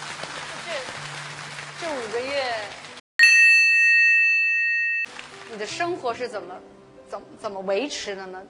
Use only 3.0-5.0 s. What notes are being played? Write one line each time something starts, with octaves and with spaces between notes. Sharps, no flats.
A#6 E7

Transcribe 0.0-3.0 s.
这这五个月，